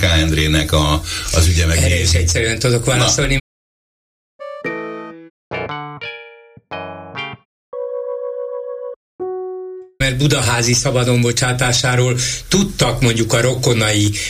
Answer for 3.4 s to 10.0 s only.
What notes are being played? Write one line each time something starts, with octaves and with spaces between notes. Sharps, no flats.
C#5 D5
E3 A3 A4 D#5 A#6 D7
B1 F#2 E3 F4 A4 A#4
D3 F#5
A#4 D5 G#5
F#2 E3 D#5
C#3 A3 G4 F5 G5
B4 C#5
F#4